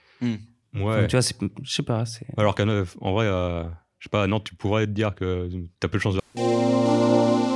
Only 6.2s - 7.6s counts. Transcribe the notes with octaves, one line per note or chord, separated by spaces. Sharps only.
A#2 C4
D4